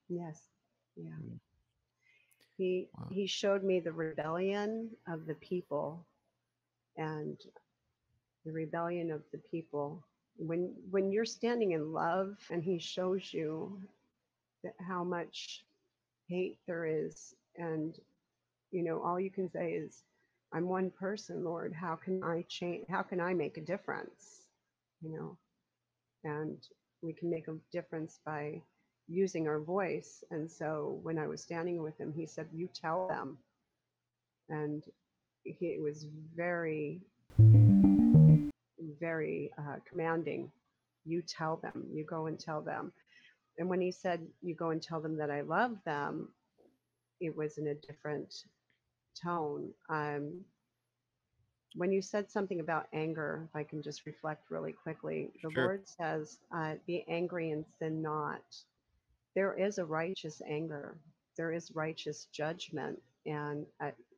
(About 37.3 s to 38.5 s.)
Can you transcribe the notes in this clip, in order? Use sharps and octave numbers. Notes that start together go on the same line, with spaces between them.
A2
D4
G3
D4
A#3
D#3
D4